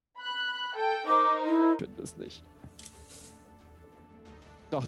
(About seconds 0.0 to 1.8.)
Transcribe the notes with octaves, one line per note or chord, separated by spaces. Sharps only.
B5 F#6
A4 G5
D#4 A#4 C5 D6
E4